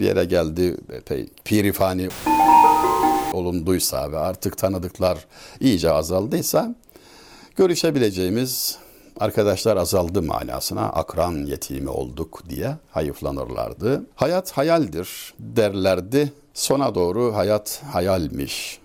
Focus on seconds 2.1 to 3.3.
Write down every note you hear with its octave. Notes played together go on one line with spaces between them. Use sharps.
D#4 A5
G5
D#4 A#5
A5
A4
F#4
D#4 G5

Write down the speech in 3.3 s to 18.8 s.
olunduysa ve artık tanıdıklar iyice azaldıysa görüşebileceğimiz arkadaşlar azaldı manasına akran yetimi olduk diye hayıflanırlardı. Hayat hayaldir derlerdi. Sona doğru hayat hayalmiş